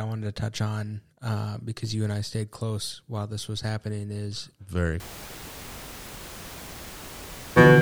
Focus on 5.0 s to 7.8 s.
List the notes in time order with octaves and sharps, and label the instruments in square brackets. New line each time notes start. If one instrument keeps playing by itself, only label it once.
[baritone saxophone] B2 [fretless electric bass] D3 E3 F3